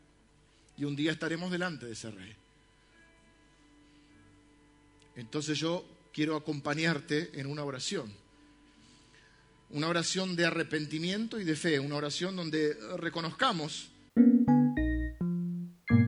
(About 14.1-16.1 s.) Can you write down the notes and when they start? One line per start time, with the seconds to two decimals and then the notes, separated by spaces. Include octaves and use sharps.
14.17 A#3 B3 C#4
14.48 D3 B3 G#5
14.77 A#1 D#4 A#6
15.21 F3
15.88 G#2 B2 A#3 D6 G#6 C7